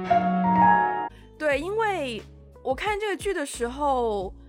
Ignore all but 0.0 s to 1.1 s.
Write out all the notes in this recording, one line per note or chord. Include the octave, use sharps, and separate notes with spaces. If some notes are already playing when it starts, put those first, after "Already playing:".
Already playing: F#3
F5
A#5
A#5
G#5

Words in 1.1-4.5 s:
对，因为我看这个剧的时候，